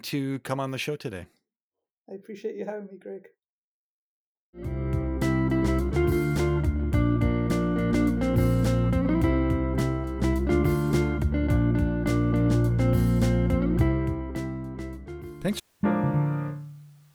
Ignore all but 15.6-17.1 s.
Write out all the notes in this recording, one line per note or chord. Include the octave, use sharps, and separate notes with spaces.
A2 F3 G#3 A#3 D4
C#3
D3